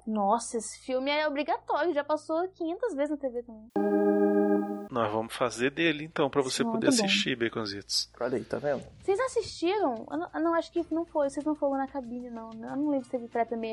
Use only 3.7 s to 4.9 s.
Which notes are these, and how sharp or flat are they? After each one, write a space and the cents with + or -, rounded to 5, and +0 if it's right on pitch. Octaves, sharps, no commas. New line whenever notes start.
G#3 -20 D#4 -5 G#4 -45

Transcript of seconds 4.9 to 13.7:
Nós vamos fazer dele então, pra você Muito poder bom. assistir, Baconzitos. Olha aí, tá vendo? Vocês assistiram? Eu não, eu não acho que não foi, vocês não foram na cabine, não. Eu não lembro se teve pré também.